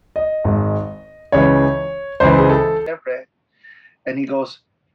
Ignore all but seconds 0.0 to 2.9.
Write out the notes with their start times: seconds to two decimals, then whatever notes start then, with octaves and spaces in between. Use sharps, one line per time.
0.16 D#5
0.44 G#1 G#2 D#3
1.32 C#2 C#3 E3 C#5
2.20 C#2 C#3 E3 C5
2.38 G#4
2.49 A4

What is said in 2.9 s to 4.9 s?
syempre. And he goes,